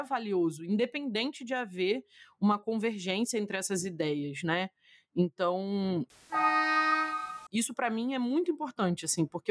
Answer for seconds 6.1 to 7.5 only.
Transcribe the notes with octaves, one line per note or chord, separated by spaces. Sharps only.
D#4 F#5 A5 D#6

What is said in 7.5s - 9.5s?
isso para mim é muito importante, assim, porque